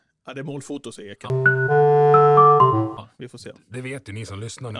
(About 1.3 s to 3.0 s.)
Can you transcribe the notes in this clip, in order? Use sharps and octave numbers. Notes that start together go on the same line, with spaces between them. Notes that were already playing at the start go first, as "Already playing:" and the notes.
Already playing: C3
F#6
D3
E6
D6
C3 C6
A2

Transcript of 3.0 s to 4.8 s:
Ja. Vi får se. Det vet ju ni som lyssnar nu.